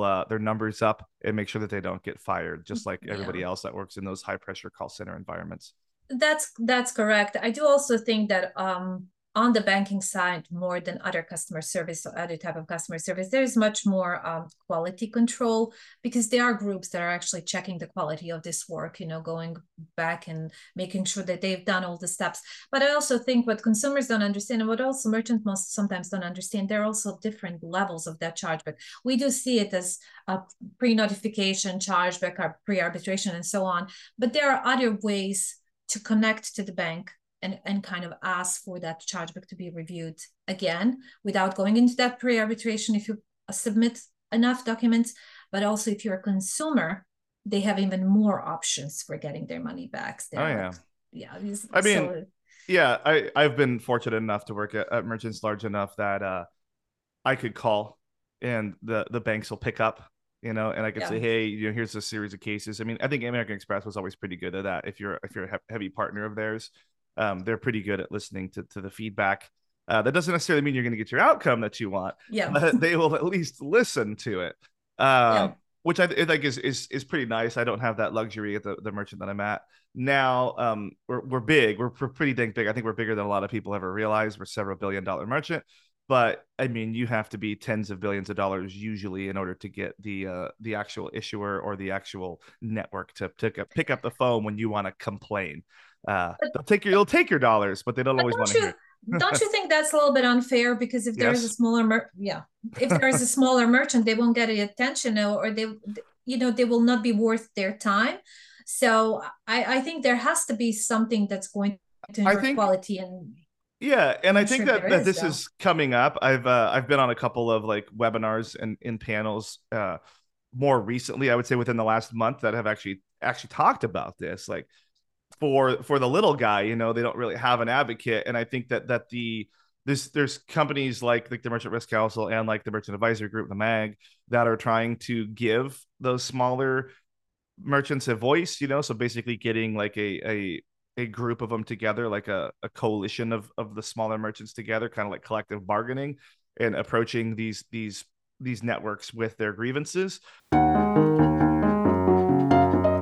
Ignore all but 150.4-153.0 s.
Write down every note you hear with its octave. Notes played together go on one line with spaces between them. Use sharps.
D#2 F#5
G#3
D#3
D#2
D#2
G#3
F#2
F#3
C#3
F#2 F5
F#2
D#5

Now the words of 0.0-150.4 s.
uh, their numbers up, and make sure that they don't get fired, just like everybody else that works in those high pressure call center environments. That's that's correct. I do also think that um, on the banking side more than other customer service or other type of customer service there is much more um, quality control because there are groups that are actually checking the quality of this work you know going back and making sure that they've done all the steps. But i also think what consumers don't understand and what also merchants most sometimes don't understand there are also different levels of that chargeback. We do see it as a pre-notification chargeback or pre-arbitration and so on but there are other ways to connect to the bank and, and kind of ask for that chargeback to be reviewed again without going into that pre-arbitration if you submit enough documents but also if you're a consumer they have even more options for getting their money back oh yeah yeah i mean so, yeah i i've been fortunate enough to work at, at merchants large enough that uh i could call and the the banks will pick up you know, and I could yeah. say, hey, you know, here's a series of cases. I mean, I think American Express was always pretty good at that. If you're if you're a heavy partner of theirs, um, they're pretty good at listening to, to the feedback. Uh, that doesn't necessarily mean you're going to get your outcome that you want. Yeah. But they will at least listen to it. Uh, yeah. Which I, think is, is is pretty nice. I don't have that luxury at the, the merchant that I'm at now. Um, we're we're big. We're, we're pretty dang big. I think we're bigger than a lot of people ever realize. We're several billion dollar merchant, but I mean, you have to be tens of billions of dollars usually in order to get the uh, the actual issuer or the actual network to pick up pick up the phone when you want to complain. Uh, they'll take your they'll take your dollars, but they don't always want to hear. don't you think that's a little bit unfair? Because if there's yes. a smaller, mer- yeah, if there's a smaller merchant, they won't get any attention, or they, you know, they will not be worth their time. So I, I think there has to be something that's going to improve think, quality and. Yeah, and I'm i think sure that, that is, this though. is coming up. I've uh, I've been on a couple of like webinars and in panels uh, more recently. I would say within the last month that have actually actually talked about this. Like for for the little guy you know they don't really have an advocate. And i think that that the this there's companies like like the merchant risk council and like the merchant advisory group the mag that are trying to give those smaller merchants a voice you know so basically getting like a a a group of them together like a, a coalition of of the smaller merchants together kind of like collective bargaining and approaching these these these networks with their grievances.